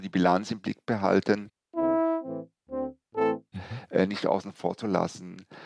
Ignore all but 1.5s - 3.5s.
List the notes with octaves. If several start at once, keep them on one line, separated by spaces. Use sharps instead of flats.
E2 D3 C4 E4
A2 E3 C4
D2 D3 C4
A2 E3 A3 C4 A4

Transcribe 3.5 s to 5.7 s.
mhm. äh, nicht außen vor zu lassen.